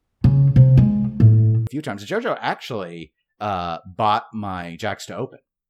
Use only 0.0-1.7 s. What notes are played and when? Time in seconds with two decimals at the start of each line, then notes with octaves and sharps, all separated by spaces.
0.24 C#3
0.56 C3
0.77 G#3
1.20 A2